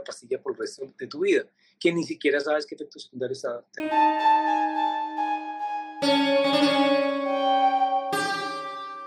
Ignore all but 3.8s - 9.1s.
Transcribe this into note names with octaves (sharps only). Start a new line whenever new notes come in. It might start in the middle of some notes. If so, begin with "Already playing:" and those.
Already playing: D#4
A5
A5
G#5
A5
G#5
G#5
C#4 A5
C#4 G#5
D4
C#4
G5
G4